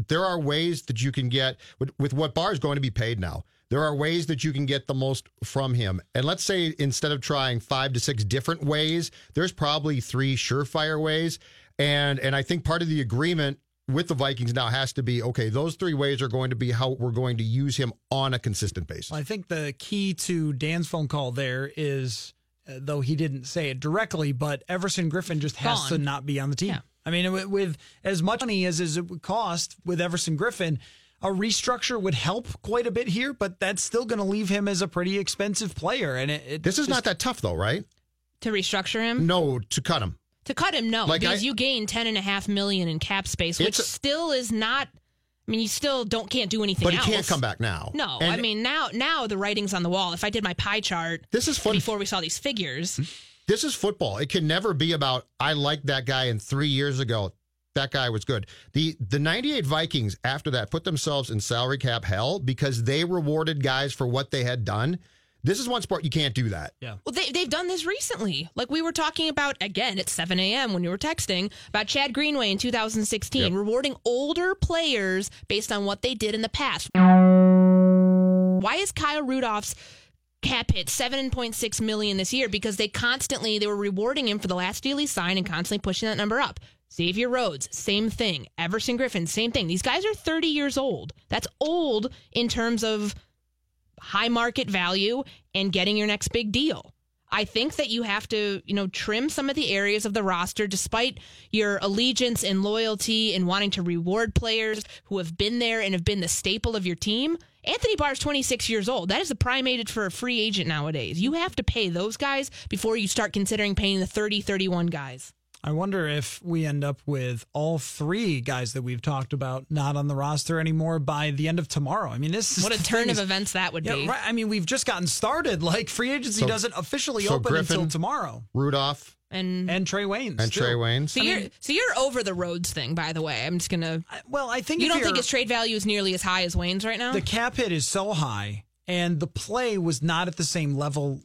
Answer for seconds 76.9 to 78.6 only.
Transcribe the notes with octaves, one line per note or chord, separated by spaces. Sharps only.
F#3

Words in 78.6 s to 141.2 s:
Why is Kyle Rudolph's cap hit 7.6 million this year? Because they constantly they were rewarding him for the last deal he signed and constantly pushing that number up. Xavier Rhodes, same thing. Everson Griffen, same thing. These guys are 30 years old. That's old in terms of high market value and getting your next big deal. I think that you have to, you know, trim some of the areas of the roster despite your allegiance and loyalty and wanting to reward players who have been there and have been the staple of your team. Anthony Barr is 26 years old. That is the prime age for a free agent nowadays. You have to pay those guys before you start considering paying the 30, 31 guys. I wonder if we end up with all three guys that we've talked about not on the roster anymore by the end of tomorrow. I mean, this is What a turn thing of events that would Yeah, be. right. I mean, we've just gotten started. Like free agency So- doesn't officially so open Griffen- until tomorrow. Rudolph And and Trae Waynes and too. Trae Waynes. so you're so you're over the Rhodes thing, by the way. I'm just gonna. Well, I think you if don't think you're- his trade value is nearly as high as Wayne's right now. The cap hit is so high and the play was not at the same level